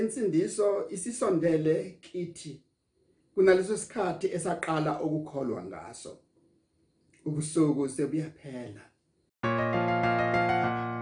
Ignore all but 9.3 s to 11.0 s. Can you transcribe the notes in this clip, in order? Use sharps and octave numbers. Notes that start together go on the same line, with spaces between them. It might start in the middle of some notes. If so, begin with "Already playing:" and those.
A#2 C#5
D#5
F3 F5
F5
A#2 F5
D#5
F3 F5
F#5
A#2 F#5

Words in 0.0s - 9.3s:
insindiso isisondele kithi kunaleso sikhathi esaqala ukukholwa ngaso. Ubusuku sebuyaphela